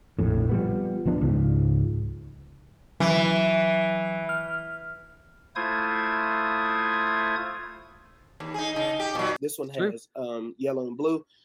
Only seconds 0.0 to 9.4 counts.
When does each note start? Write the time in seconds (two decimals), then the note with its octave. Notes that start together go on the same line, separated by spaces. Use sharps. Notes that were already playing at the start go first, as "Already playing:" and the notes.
0.19 A#1 F2 A2
0.49 F3 G3 B3
1.06 D1 F3 B3 D4
1.21 C#2 G#2 F3
3.00 E3 F#3
4.29 F6
5.56 A3 E4 F4 C5 D#6 G#6
8.40 D#2
8.54 D#4 G#4
8.76 C#3 D#4
8.99 G4
9.15 A#2 F#3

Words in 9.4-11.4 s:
This one True. has um, yellow and blue.